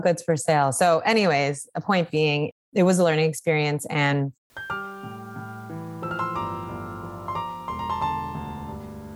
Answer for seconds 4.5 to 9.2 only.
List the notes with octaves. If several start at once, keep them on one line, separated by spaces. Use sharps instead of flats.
G6
G3 D6 F6
A2
A2
E3
F3 E6
F6
C6 E6
G1 A#5 D6
G1
F3
C6
F3 A#5 D6
E1 C6
A#5
A5 C6
D3 A5 C6
D2
G2